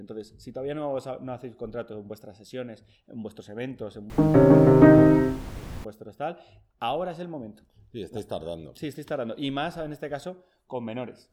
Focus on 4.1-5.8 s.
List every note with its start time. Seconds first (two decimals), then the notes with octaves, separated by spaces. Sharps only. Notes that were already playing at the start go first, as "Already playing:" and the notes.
4.18 D#3
4.34 C3 C#4
4.50 D#3
4.67 C3
4.82 D#3 D#4
4.98 C3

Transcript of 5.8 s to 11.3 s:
vuestros tal, ahora es el momento. Sí, estáis tardando. Sí, estáis tardando. Y más en este caso con menores.